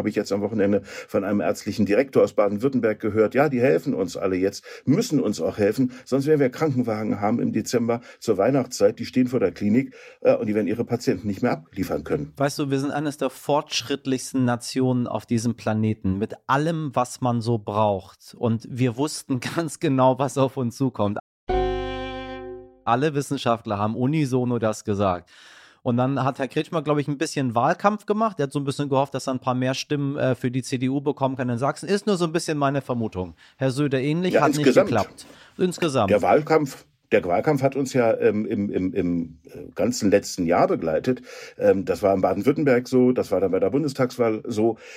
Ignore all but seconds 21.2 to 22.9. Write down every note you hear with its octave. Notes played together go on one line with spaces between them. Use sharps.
D1 G1 C4 F#4 F#5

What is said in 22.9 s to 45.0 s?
Alle Wissenschaftler haben unisono das gesagt. Und dann hat Herr Kretschmer, glaube ich, ein bisschen Wahlkampf gemacht. Er hat so ein bisschen gehofft, dass er ein paar mehr Stimmen äh, für die CDU bekommen kann in Sachsen. Ist nur so ein bisschen meine Vermutung. Herr Söder ähnlich, ja, hat nicht geklappt. Insgesamt. Der Wahlkampf, der Wahlkampf hat uns ja ähm, im, im, im äh, ganzen letzten Jahr begleitet. Ähm, das war in Baden-Württemberg so, das war dann bei der Bundestagswahl so.